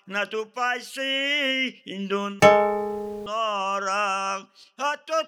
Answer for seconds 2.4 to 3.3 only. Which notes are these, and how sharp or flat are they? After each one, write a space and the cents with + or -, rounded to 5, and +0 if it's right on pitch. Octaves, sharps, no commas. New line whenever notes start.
G#3 +0 A4 +15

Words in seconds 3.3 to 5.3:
ώρα. Αυτό